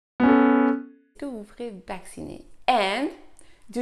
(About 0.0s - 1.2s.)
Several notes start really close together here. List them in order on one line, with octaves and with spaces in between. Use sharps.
B3 C#4 A4